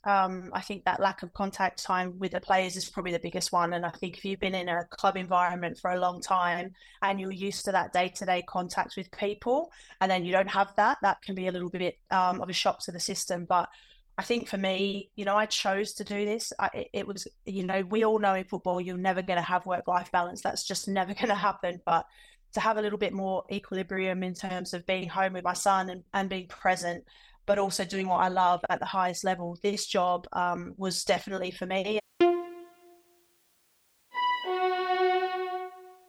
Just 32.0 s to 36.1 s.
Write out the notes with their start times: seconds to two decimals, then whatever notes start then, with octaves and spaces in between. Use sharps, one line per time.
32.21 F4
34.15 B5
34.50 F#4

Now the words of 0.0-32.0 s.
Um, I think that lack of contact time with the players is probably the biggest one. And I think if you've been in a club environment for a long time and you're used to that day to day contact with people, and then you don't have that, that can be a little bit um, of a shock to the system. But I think for me, you know, I chose to do this. I, it, was, you know, we all know in football you're never going to have work life balance. That's just never going to happen. But to have a little bit more equilibrium in terms of being home with my son and, and being present, but also doing what I love at the highest level. This job um, was definitely for me.